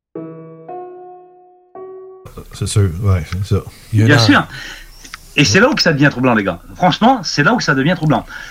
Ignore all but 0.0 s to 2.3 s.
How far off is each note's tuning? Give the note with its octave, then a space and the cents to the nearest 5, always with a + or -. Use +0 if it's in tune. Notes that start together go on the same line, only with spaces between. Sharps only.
E3 -35
F#4 -40
F#4 +30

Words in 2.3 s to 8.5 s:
C'est sûr, ouais, c'est ça. Il y a une Bien en- sûr. Et c'est là où que ça devient troublant, les gars. Franchement, c'est là où ça devient troublant.